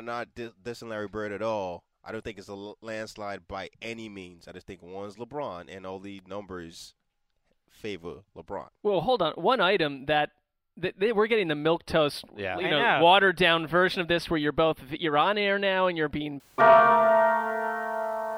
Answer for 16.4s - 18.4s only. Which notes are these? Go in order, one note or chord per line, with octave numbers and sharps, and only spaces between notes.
A3 A#4 F5 D6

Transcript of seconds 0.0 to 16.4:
not dis- dissing Larry Bird at all. I don't think it's a landslide by any means. I just think one's LeBron, and all the numbers favor LeBron. Well, hold on. One item that. that they, we're getting the milk toast, Yeah. you know, know. watered down version of this, where you're both you're on air now and you're being